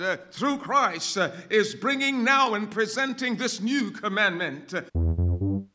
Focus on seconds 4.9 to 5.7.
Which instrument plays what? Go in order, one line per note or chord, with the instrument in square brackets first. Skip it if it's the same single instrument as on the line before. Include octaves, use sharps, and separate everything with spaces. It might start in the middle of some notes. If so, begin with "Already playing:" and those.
[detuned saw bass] E2
F2
G2